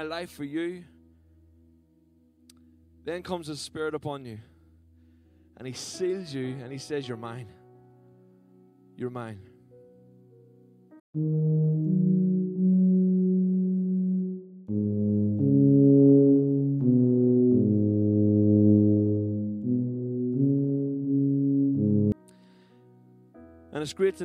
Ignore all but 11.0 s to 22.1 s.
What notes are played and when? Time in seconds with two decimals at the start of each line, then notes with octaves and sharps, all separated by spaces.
11.16 D#3
11.86 F#3
12.57 F#3
14.69 G#2
15.40 C#3
16.82 B2
17.53 G#2
19.64 B2
20.35 C#3
21.06 C#3
21.77 G#2